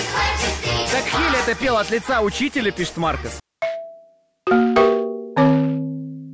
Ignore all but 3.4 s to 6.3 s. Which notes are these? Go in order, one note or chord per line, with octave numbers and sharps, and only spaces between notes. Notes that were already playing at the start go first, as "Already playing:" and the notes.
E5
A#3 F#4
G4 A#4 B4 E5 G5 C#6
D#3 C4 C#5 D6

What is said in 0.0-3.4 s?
Так Хиль это пел от лица учителя, пишет Маркос.